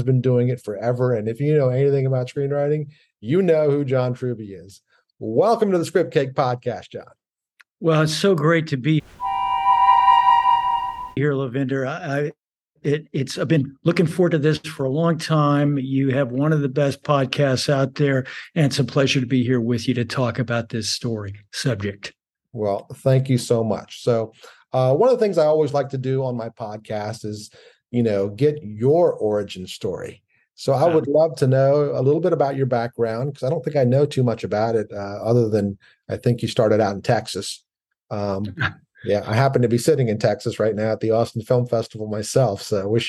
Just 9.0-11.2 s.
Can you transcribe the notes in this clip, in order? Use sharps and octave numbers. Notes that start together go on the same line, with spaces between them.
G5 A#5 B5